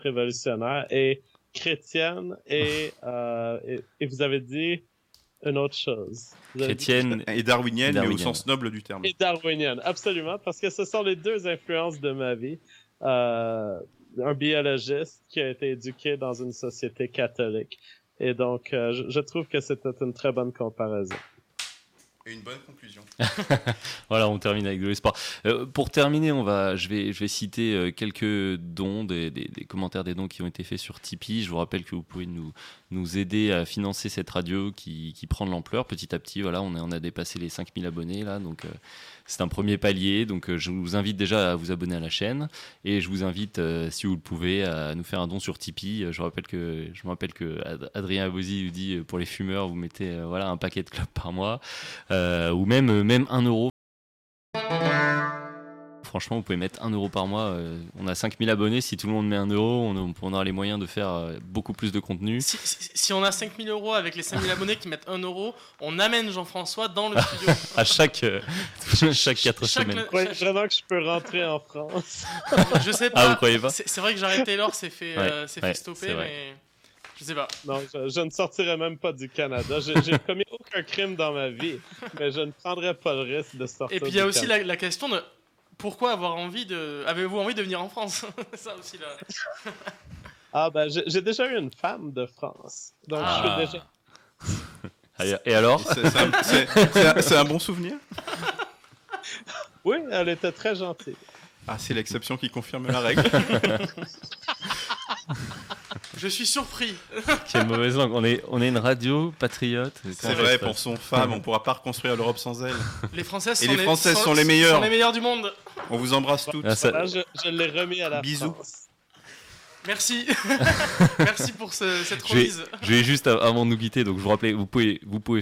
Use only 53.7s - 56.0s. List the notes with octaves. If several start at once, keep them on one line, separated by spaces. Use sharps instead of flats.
A3
E3
E3
D3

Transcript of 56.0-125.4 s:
Franchement, vous pouvez mettre un euro par mois. on a 5000 abonnés. Si tout le monde met un euro, on, on aura les moyens de faire beaucoup plus de contenu. Si, si, on a 5000 euros avec les 5000 abonnés qui mettent un euro, on amène Jean-François dans le studio. à chaque chaque 4 semaines. vraiment que je peux rentrer en France. je sais pas. Ah, vous croyez pas C'est vrai que Jared Taylor s'est fait, euh, fait stopper, mais. Je sais pas. Non, je, ne sortirai même pas du Canada. J'ai commis aucun crime dans ma vie, mais je ne prendrai pas le risque de sortir. Et puis il y a aussi la, question de pourquoi avoir envie de. Avez-vous envie de venir en France? Ça aussi là. ah ben j'ai déjà eu une femme de France, donc je suis déjà. Et alors? C'est un, un bon souvenir? Oui, elle était très gentille. Ah, c'est l'exception qui confirme la règle. Je suis surpris. Quelle mauvaise langue. On est, on est une radio patriote. C'est vrai, pour son femme, on ne pourra pas reconstruire l'Europe sans elle. Les Françaises, sont, les, Françaises sont, les meilleurs. Sont les meilleurs du monde. On vous embrasse toutes. Ah, je, l'ai remis à la Bisous. Merci. Merci pour cette remise. Je vais, juste avant de nous quitter, donc je vous rappelle, vous pouvez, vous pouvez